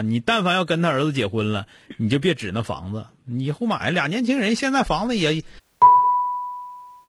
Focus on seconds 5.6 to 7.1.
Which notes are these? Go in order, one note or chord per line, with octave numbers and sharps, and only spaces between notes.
B5